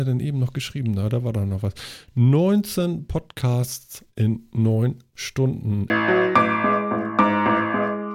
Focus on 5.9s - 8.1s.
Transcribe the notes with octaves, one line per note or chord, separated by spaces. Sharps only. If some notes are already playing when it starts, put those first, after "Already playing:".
Already playing: A1
F#3
A1 D6
G#3
A1
G#2 D6
A1
G#3